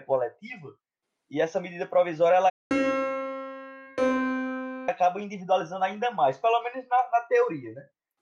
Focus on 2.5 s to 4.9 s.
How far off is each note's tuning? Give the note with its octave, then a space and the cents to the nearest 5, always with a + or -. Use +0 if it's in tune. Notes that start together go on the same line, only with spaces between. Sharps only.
C4 +35
C4 -20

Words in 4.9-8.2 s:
acaba individualizando ainda mais, pelo menos na, na teoria, né?